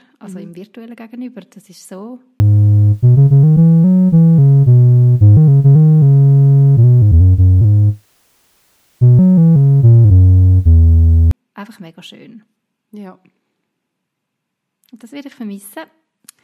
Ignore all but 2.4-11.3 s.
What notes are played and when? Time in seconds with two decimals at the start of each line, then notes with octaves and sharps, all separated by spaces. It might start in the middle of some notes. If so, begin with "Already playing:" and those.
Already playing: G#2
3.02 B2
3.16 C#3
3.30 C#3
3.43 D#3
3.56 E3
3.84 F#3
4.12 E3
4.38 C#3
4.66 B2
5.21 G#2
5.37 D#3
5.48 C#3
5.64 C#3
5.75 D#3
6.02 C#3
6.77 A#2
6.84 B2
7.02 G#2
7.11 E2
7.20 F#2
7.38 F#2
7.61 A#2
7.65 G#2
9.01 B2
9.19 F#3
9.37 E3
9.56 C#3
9.83 A#2
10.05 G#2
10.10 F#2
10.65 E2